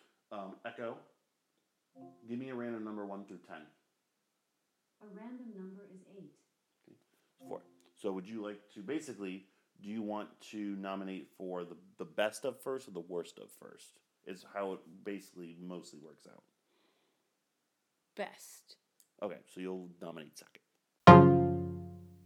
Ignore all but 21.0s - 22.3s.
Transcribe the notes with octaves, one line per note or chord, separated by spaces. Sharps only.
F#2 C#3 F3 F4